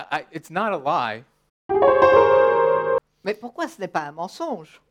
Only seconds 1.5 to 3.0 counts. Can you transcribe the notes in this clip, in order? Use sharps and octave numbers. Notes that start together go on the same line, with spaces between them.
G4
G#4
C#5
C5
C5
G#4
A#4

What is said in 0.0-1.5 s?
I, it's not a lie.